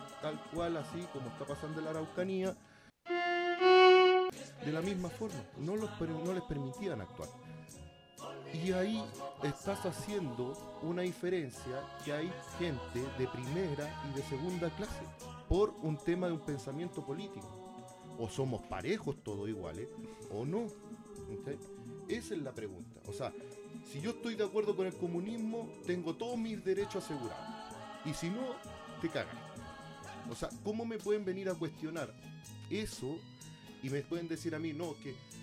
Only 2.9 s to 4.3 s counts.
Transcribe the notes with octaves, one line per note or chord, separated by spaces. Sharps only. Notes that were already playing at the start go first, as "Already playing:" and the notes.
F4
F#4